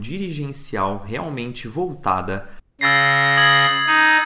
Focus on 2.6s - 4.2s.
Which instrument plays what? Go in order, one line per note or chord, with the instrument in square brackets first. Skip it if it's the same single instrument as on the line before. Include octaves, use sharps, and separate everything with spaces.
[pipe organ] C#3 A#6 [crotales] E6 A6 C7
[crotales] D#6 G#6 F#7
[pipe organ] D#4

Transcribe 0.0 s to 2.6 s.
dirigencial realmente voltada